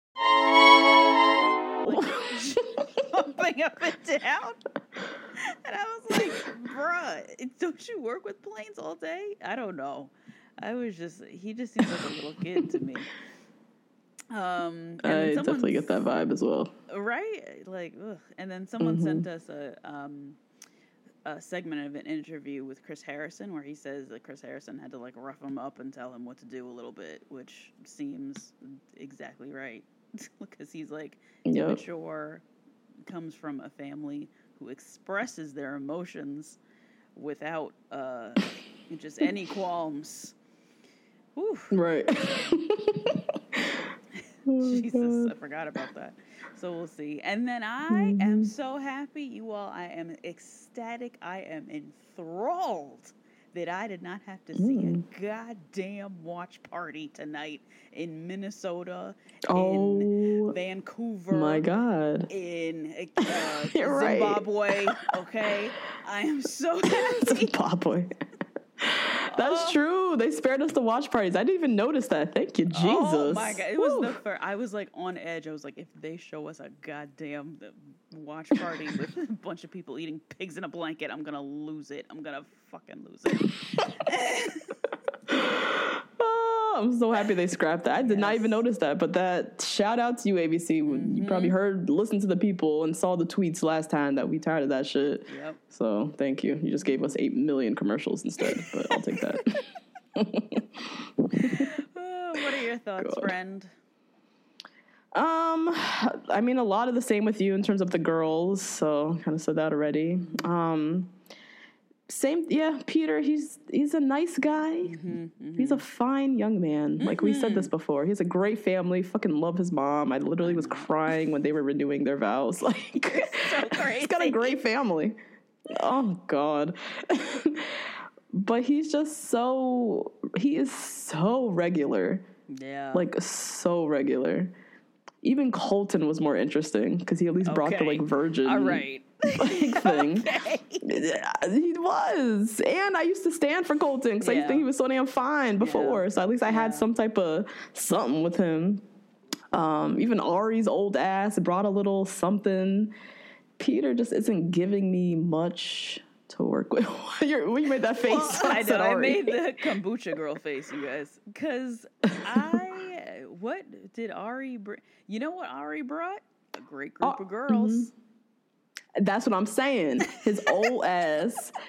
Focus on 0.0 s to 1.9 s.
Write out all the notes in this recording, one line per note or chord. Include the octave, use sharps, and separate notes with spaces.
C#4 E4 A4 A#5 C6
B5 C#6
B5 C#6
A#5 C6
C4 D#4 F#4 A4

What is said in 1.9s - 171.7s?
like jumping up and down. And I was like, bruh, don't you work with planes all day? I don't know. I was just, he just seems like a little kid to me. Um, and I definitely get that vibe as well. right like ugh. and then someone Mm-hmm. sent us a um a segment of an interview with chris harrison where he says that chris harrison had to like rough him up and tell him what to do a little bit which seems exactly right because he's like Yep. immature comes from a family who expresses their emotions without uh just any qualms Whew. Right. Jesus, I forgot about that. So we'll see. And then I am so happy, you all. I am ecstatic. I am enthralled that I did not have to see a goddamn watch party tonight in Minnesota, Oh, in Vancouver, My God. in uh, You're right. Zimbabwe. Okay, I am so happy. Zimbabwe. That's true. They spared us the watch parties. I didn't even notice that. Thank you, Jesus. Oh my god! It was the first. I was like on edge. I was like, if they show us a goddamn uh, watch party with a bunch of people eating pigs in a blanket, I'm gonna lose it. I'm gonna fucking lose it. I'm so happy they scrapped that. I did not even notice that. But that shout out to you, ABC. You Mm-hmm. probably heard, listened to the people, and saw the tweets last time that we tired of that shit. Yep. So thank you. You just gave us eight million commercials instead, but I'll take that. Oh, what are your thoughts, God. friend? Um, I mean, a lot of the same with you in terms of the girls. So kind of said that already. Um, same, yeah. Peter, he's he's a nice guy. Mm-hmm, mm-hmm. He's a fine young man. Like we said this mm-hmm. before, he has a great family. Fucking love his mom. I literally was crying when they were renewing their vows. Like, he's got a great family. Oh God. but he's just so he is so regular Yeah. like so regular. Even Colton was more interesting because he at least brought the like virgin all right. like, thing. Yeah, He was, and I used to stand for Colton because I used to think he was so damn fine before. Yeah. So at least I had Yeah. some type of something with him. Um, even Ari's old ass brought a little something. Peter just isn't giving me much to work with. You're, when made that face, Well, I know. I made the kombucha girl face, you guys, because I what did Ari bring? You know what Ari brought? A great group Oh, of girls. That's what I'm saying. His old ass.